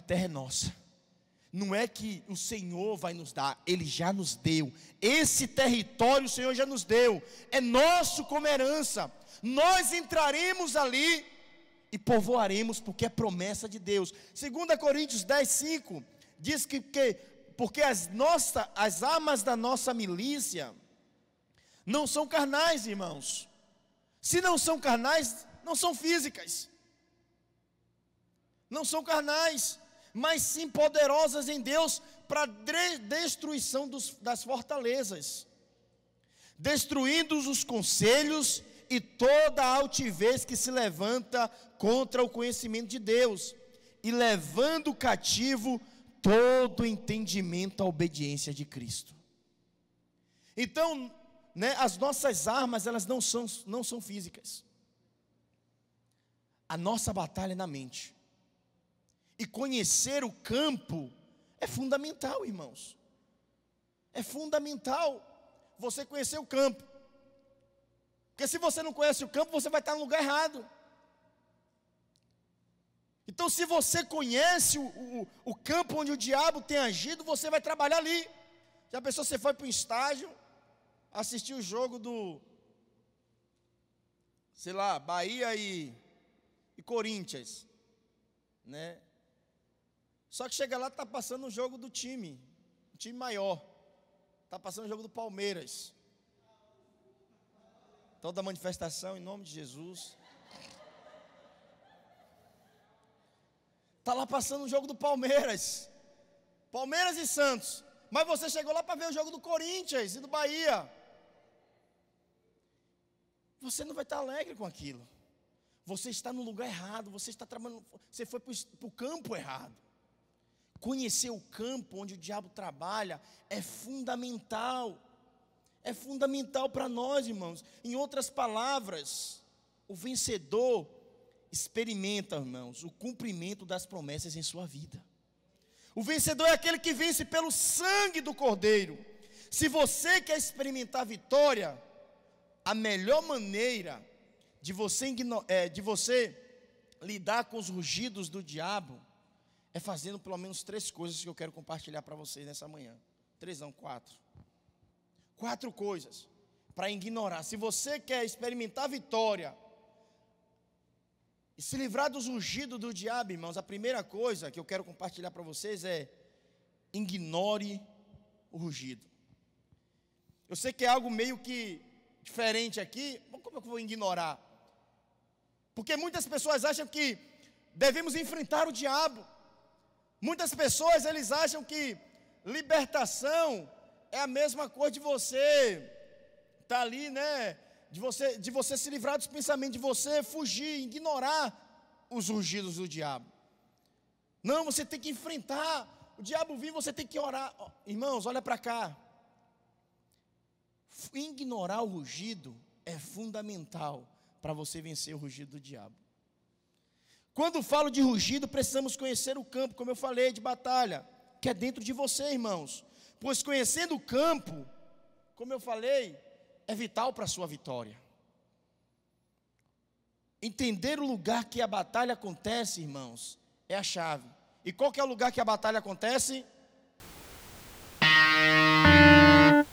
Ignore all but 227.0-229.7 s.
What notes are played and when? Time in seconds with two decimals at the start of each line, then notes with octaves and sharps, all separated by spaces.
228.03 D#3
228.85 F2 D4